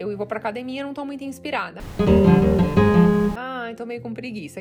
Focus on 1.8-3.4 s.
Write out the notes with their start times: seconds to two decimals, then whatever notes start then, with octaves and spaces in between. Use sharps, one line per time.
1.99 G#3
2.06 D#2 G3
2.24 D3 F3
2.42 D#2
2.59 F3
2.63 D3
2.76 G#2 G#3
2.94 F3